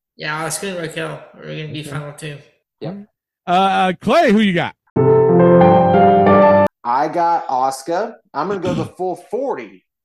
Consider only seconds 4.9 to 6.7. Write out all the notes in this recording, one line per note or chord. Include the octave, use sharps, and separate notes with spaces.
C3 A4
F3
C5
G2 G5
G3 F5
G2 D5
A5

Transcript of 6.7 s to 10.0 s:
I got Asuka. I'm gonna go the full 40,